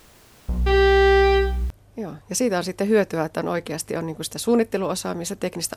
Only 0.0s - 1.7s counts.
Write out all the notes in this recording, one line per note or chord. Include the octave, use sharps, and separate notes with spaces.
B1
G4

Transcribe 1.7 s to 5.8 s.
Joo, ja siitä on sitten hyötyä, että on oikeasti on niin kuin sitä suunnitteluosaamista, teknistä